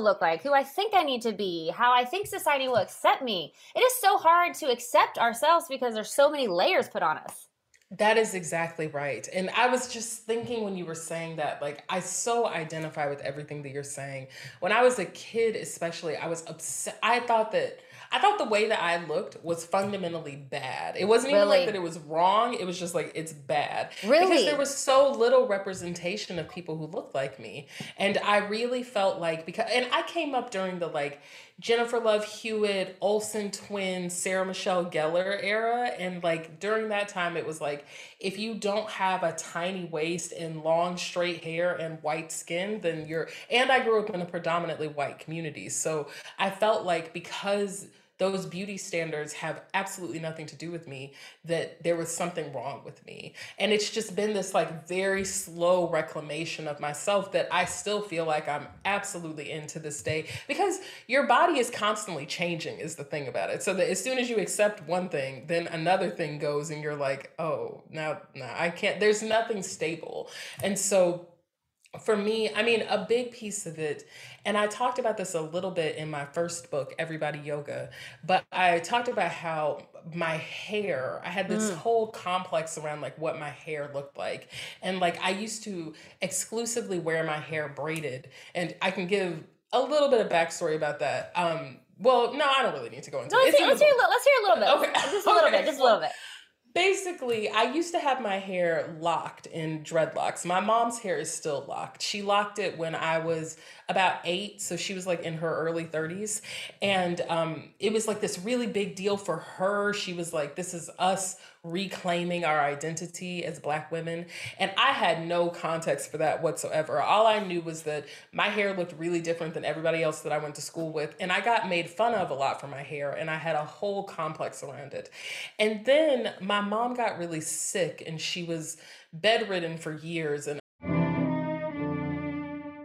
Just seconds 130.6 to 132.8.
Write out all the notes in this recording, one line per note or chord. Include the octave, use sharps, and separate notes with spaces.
F2 C3 E3 D4
D#4
F2 D3 D4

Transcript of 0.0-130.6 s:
look like, who I think I need to be, how I think society will accept me. It is so hard to accept ourselves because there's so many layers put on us. That is exactly right. And I was just thinking when you were saying that, like, I so identify with everything that you're saying. When I was a kid, especially, I was upset. I thought that I thought the way that I looked was fundamentally bad. It wasn't even Really? like that it was wrong. It was just like it's bad. Really? Because there was so little representation of people who looked like me. And I really felt like because and I came up during the like Jennifer Love Hewitt, Olsen twins, Sarah Michelle Gellar era. And like during that time, it was like if you don't have a tiny waist and long straight hair and white skin, then you're. And I grew up in a predominantly white community. So I felt like because those beauty standards have absolutely nothing to do with me that there was something wrong with me. And it's just been this like very slow reclamation of myself that i still feel like i'm absolutely into this day because your body is constantly changing is the thing about it. So that as soon as you accept one thing then another thing goes and you're like oh now now i can't there's nothing stable. And so for me, I mean, a big piece of it, and I talked about this a little bit in my first book, Everybody Yoga, but I talked about how my hair, I had this whole complex around like what my hair looked like. And like I used to exclusively wear my hair braided, and I can give a little bit of backstory about that. Um, well, no, I don't really need to go into No, it. let's, hear, in let's, hear, a book. li- let's hear a little bit. Okay. Just a little Okay, bit. Just a little bit. Basically, I used to have my hair locked in dreadlocks. My mom's hair is still locked. She locked it when I was about eight, so she was like in her early 30s. And um, it was like this really big deal for her. She was like, this is us reclaiming our identity as Black women. And I had no context for that whatsoever. All I knew was that my hair looked really different than everybody else that I went to school with. And I got made fun of a lot for my hair, and I had a whole complex around it. And then my mom got really sick, and she was bedridden for years and